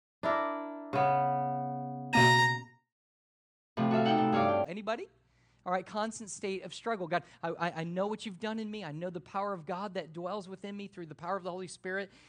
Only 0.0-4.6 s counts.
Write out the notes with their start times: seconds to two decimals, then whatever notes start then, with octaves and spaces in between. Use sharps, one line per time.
0.23 D4 E4 A#4
0.93 C#3 B3
2.13 B2 A#3 A#5 D#7
3.77 A2 C3 F3
3.91 F#4 A4 E5 F5
4.05 D#4 F#5 G5 E6 G6
4.18 A2
4.32 G2 C#5 F5 D6
4.49 G5